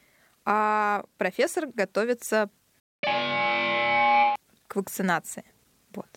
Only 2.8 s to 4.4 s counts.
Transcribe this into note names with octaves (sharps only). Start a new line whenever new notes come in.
D5 G#5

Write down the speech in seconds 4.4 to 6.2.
к вакцинации. Вот.